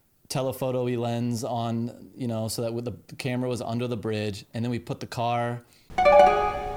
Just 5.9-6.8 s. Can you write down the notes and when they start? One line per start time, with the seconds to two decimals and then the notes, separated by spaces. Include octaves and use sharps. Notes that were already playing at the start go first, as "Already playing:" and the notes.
5.98 F#5
6.05 D5
6.12 G#5
6.19 F#5
6.26 G#4